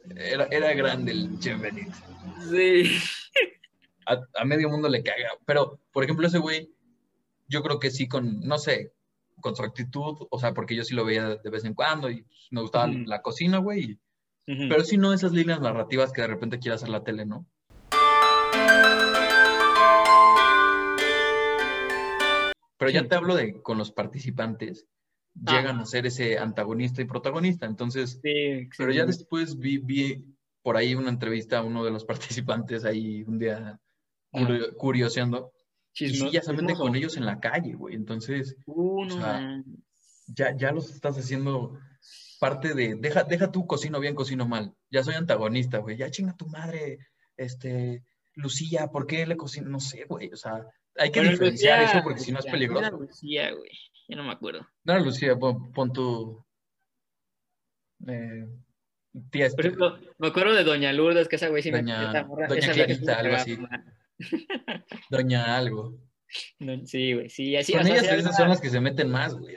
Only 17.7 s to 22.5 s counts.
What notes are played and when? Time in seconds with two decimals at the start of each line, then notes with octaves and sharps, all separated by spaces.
17.92 D4 A4 D6
18.22 E6
18.53 A3 C4
18.68 G6
18.83 E6
18.99 E6
19.14 C4 E4 A4 E6
19.30 G6
19.45 E6
19.60 D6
19.75 A3 E4 A4 C6
20.05 C6
20.36 D4 G4
20.98 D4 A4
21.59 C4 G4
21.90 A5
22.20 D4 G4 D5